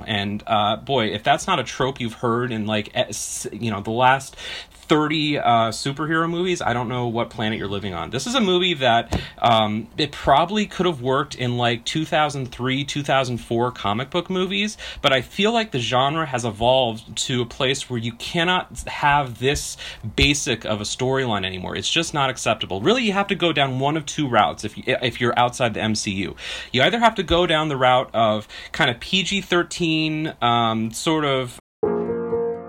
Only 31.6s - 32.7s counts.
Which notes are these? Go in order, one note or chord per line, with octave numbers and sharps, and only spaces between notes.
F#2 F3 A#3 G#4
A#4
A#4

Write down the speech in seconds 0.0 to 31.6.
And uh, boy, if that's not a trope you've heard in like you know the last 30 uh, superhero movies, I don't know what planet you're living on. This is a movie that um, it probably could have worked in like 2003, 2004 comic book movies, but I feel like the genre has evolved to a place where you cannot have this basic of a storyline anymore. It's just not acceptable. Really, you have to go down one of two routes if you, if you're outside the MCU. You either have to go down the route of kind of PG-13, um, sort of